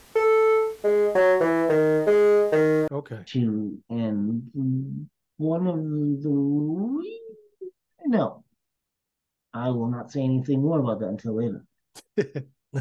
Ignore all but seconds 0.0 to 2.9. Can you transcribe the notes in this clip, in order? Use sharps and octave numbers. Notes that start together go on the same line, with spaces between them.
A4
G#3
F#3
E3
D#3
G#3
D#3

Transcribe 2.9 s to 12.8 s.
Okay. to and one of the no. I will not say anything more about that until later.